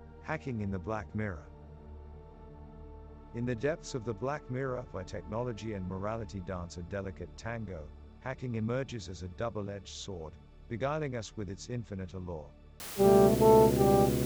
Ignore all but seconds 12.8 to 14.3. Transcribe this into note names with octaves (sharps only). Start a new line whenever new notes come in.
C#2 B2 G3 A3 G4
A3 A4
G3 G4